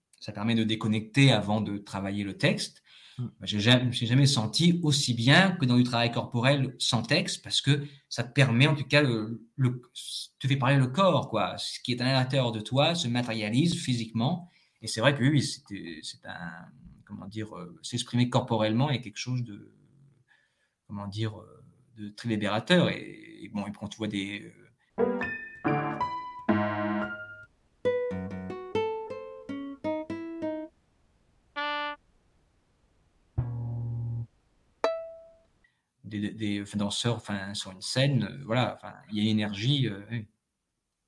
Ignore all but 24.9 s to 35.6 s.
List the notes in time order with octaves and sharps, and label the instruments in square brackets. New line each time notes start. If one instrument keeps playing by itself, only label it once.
[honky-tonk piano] G3 A#3 B3
A6 D#7
A1 D3 D7
B5
G#2 E4
F6
[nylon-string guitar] B4
F#2
F#2
F#4
A4
C5
C#4
D#4
E4
D#4
[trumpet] D4
[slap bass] D2 A#2 C#4
[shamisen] E5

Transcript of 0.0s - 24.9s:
ça permet de déconnecter avant de travailler le texte. Mm. J'ai jamais, jamais senti aussi bien que dans du travail corporel sans texte parce que ça te permet en tout cas le, le te fait parler le corps quoi. Ce qui est à l'intérieur de toi se matérialise physiquement et c'est vrai que oui, c'est un comment dire euh, s'exprimer corporellement est quelque chose de comment dire euh, de très libérateur et, bon et quand tu vois des